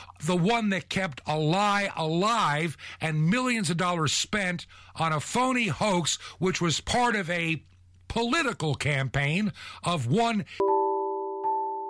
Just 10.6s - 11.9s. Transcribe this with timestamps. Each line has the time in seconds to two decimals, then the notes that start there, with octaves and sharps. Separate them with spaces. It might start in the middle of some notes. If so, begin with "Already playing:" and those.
Already playing: E4 G4 D5 B5
10.68 A5
11.44 A5